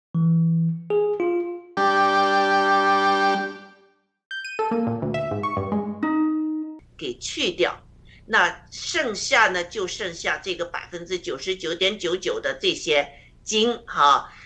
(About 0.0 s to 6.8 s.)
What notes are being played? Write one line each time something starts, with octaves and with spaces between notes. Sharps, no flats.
E3
G#4
F4
G3 D4 G4
G6
D#7
A4
A#3
A#2
D2
E5
G#2
C#6
G2
G#3
D#4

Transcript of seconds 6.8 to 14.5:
给去掉。那剩下呢，就剩下这个百分之九十九点九九的这些金哈。